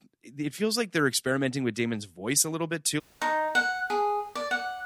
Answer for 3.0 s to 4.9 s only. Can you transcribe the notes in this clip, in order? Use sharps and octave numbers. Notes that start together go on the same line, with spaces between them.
D#4
F#5
G#4
D5
F#5